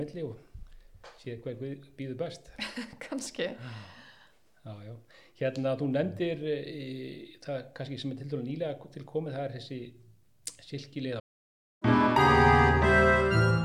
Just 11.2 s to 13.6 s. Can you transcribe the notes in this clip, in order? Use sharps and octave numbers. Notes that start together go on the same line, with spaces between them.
B2 G#3 D4 E4
D#2 A2 C#3 B3 G4 G#4 A#5
G3 C5 E5
A2 E3 F6